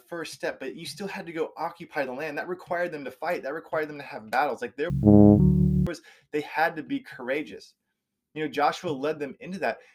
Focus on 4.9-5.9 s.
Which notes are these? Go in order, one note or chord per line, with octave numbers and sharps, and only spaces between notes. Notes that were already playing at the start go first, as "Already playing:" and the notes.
Already playing: C#2 C#3 F#3
G#2
D2 D3 F#3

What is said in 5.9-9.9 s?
was, they had to be courageous. You know, Joshua led them into that.